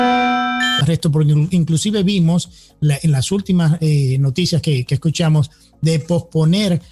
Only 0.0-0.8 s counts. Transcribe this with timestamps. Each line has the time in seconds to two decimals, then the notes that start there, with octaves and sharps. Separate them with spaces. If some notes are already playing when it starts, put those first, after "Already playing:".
Already playing: B3 E6 G6 D7
0.60 A6 G7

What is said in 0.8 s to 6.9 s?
arresto? Porque inclusive vimos en las últimas eh, noticias que, que escuchamos de posponer